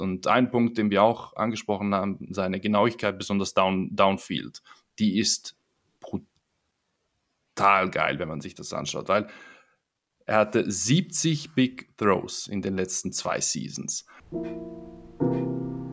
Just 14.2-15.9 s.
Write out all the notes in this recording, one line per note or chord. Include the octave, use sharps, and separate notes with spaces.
F3 A#3 E4
C3 E3 A#3 F4 A#4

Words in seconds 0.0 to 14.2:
Und ein Punkt, den wir auch angesprochen haben, seine Genauigkeit, besonders down, downfield, die ist brutal geil, wenn man sich das anschaut, weil er hatte 70 Big Throws in den letzten zwei Seasons.